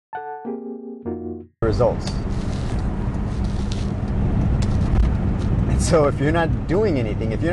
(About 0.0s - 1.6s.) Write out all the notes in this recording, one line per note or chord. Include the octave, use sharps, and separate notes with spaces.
A4 F#5 A5
A#3 C4 G4 G#4
F2 A#3 D#4 F4 F#4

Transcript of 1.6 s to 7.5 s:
results. And so if you're not doing anything, if you're